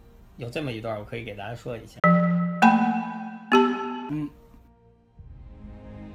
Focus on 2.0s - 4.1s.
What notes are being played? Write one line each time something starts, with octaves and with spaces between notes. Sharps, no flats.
F3
A3 A#3 G5 G#5 B5
B3 G4 A5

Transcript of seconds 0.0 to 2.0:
有这么一段，我可以给大家说一下。